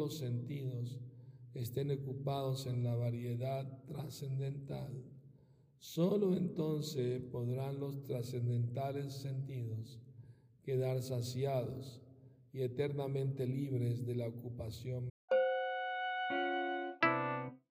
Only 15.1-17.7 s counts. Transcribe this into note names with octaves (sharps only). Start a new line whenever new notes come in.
C5 F#5
C#4 F4
C3 B3 D4 E4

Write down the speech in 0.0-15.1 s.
los sentidos estén ocupados en la variedad trascendental, sólo entonces podrán los trascendentales sentidos quedar saciados y eternamente libres de la ocupación